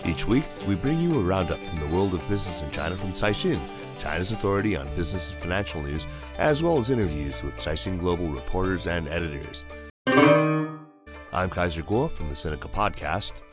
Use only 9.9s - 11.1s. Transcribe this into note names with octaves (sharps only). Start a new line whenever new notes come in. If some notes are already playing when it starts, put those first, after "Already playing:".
C4
G4
D3
D#3